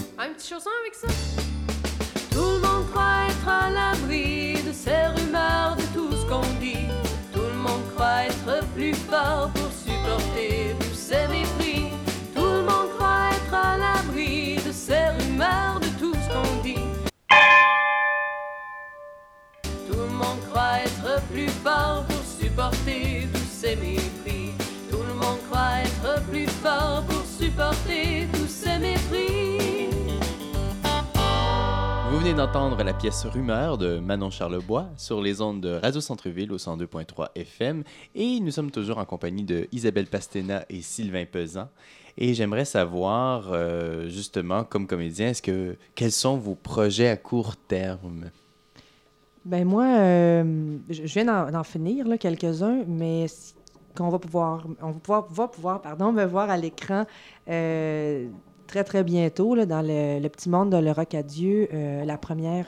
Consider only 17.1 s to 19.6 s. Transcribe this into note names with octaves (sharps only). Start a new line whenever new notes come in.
D5 G#5 C6